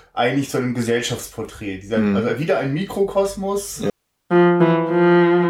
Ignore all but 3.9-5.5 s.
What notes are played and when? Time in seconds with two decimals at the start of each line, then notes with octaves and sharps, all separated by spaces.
4.31 F3
4.61 E3
4.90 F3